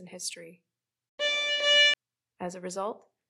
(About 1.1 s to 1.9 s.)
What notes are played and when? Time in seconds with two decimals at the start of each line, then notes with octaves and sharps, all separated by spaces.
1.21 D5
1.62 D5